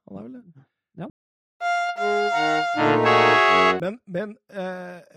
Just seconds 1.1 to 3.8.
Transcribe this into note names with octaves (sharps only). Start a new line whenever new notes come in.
F5
G#3 F5
D#3 F#5 A#5
A#2 D3 A3 D#4
F#4 G#4 C#5 E5
F#2